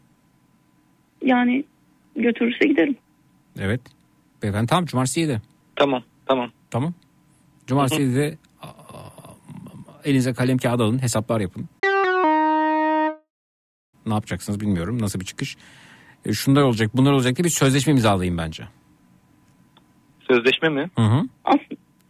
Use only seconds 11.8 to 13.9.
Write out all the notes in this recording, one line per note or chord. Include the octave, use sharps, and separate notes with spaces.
G4
F#4
D#4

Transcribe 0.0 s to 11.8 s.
Yani götürürse giderim. Evet. Beyefendi tamam cumartesi 7. Tamam tamam. Tamam. Cumartesi 7'de a- a- elinize kalem kağıt alın hesaplar yapın.